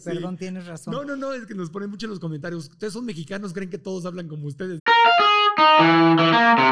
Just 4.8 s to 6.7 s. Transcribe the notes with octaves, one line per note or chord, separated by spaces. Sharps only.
A#4
F5
G#4
D#4
E3
E3
A#3
C3